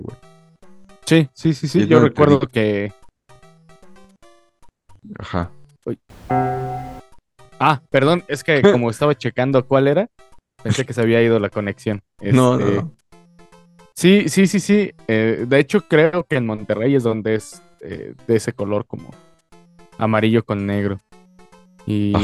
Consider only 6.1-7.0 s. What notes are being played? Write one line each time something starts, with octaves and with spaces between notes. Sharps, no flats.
C3 F#5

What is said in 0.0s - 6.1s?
güey. Sí, sí, sí, sí. Yo recuerdo que. Ajá.